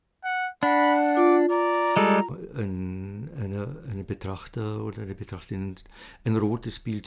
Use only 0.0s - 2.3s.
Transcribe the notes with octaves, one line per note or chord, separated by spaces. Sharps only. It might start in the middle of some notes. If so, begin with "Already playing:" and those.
F#5
D4 F#5 B5
F4 D6
D5 A#5
G3 G#3 A4